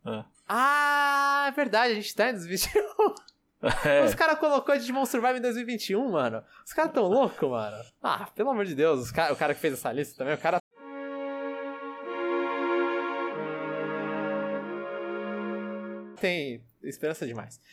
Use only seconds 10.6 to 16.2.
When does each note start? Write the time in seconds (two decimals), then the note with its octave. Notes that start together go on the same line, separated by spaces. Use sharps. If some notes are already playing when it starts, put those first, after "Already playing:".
10.78 C#4 A#4 C#5
12.06 C#4 F4 A#4 C#5
13.36 D#3 G#3 C#4 A#4 C#5
14.63 G#3 F4 A#4 C#5